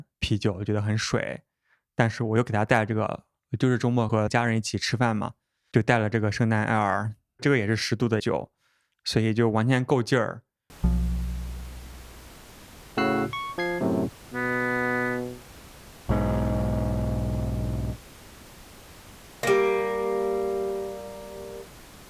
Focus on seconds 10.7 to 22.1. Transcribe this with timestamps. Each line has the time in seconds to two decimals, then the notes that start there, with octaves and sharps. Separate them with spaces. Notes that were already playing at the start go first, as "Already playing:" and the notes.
10.84 B1 F3
12.97 A2 C#3 F#4 E6 F#6 C7
13.33 C#6
13.58 F3 G#6 C7
13.81 F#2 A2 C3
14.34 B2 B3
16.09 B1 G#2
19.43 G3 A#3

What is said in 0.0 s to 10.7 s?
啤酒，觉得很水，但是我又给他带这个，就是周末和家人一起吃饭嘛，就带了这个圣诞艾尔，这个也是十度的酒，所以就完全够劲儿，